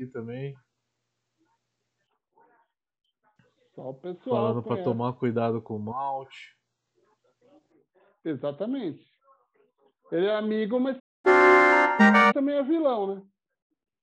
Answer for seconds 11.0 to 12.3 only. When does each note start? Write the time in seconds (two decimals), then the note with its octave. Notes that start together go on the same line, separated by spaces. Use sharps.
11.26 C4 D4 F4 F#4
11.72 A#5
11.99 G#3 G4 A#4 A#5
12.14 A#4 D5 F#5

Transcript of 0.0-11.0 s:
também. Só o pessoal. Falando para tomar cuidado com o malte. Exatamente. Ele é amigo, mas